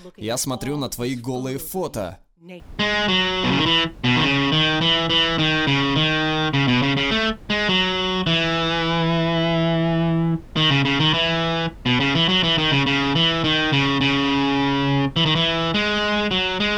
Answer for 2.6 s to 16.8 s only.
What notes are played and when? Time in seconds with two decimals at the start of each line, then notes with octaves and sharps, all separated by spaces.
2.79 G#3
3.08 F#3
3.44 B2
3.51 C#3
3.59 D#3
3.66 E3
4.04 B2
4.16 D#3
4.23 C#3
4.52 D#3
4.81 E3
5.10 E3
5.38 D#3
5.67 C#3
5.96 D#3
6.54 C#3
6.68 B2
6.82 C#3
6.97 C#3
7.11 A3
7.50 G#3
7.69 F#3
8.27 E3
10.56 D#3
10.71 C#3
10.85 C#3
11.00 D#3
11.14 E3
11.86 B2
12.00 C#3
12.15 E3
12.29 F#3
12.43 E3
12.58 D#3
12.72 C#3
12.86 C#3
13.15 E3
13.44 D#3
13.72 C#3
14.01 C#3
15.16 E3
15.26 D#3
15.35 E3
15.74 G#3
16.31 F#3
16.60 G#3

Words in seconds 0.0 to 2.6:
я смотрю на твои голые фото.